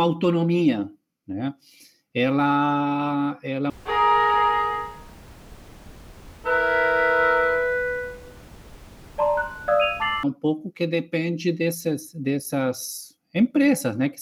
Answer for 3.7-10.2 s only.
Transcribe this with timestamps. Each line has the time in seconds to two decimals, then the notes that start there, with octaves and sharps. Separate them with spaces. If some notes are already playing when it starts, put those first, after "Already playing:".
3.86 G#4 A#4
6.46 E4 A#4 B4
9.18 D5 A5 A#5 C6
9.37 F#6
9.68 D5 F5 D#6 E6 G#6
9.80 D#7 F7
10.00 A5 D6 E6 A6 C7 F#7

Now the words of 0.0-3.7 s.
autonomia, né? Ela, ela